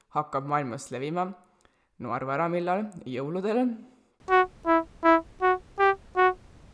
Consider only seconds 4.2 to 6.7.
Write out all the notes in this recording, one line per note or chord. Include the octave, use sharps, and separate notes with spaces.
F#4
E4
E4
F#4
G4
F#4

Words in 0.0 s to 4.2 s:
hakkab maailmas levima, no arva ära, millal, jõuludel,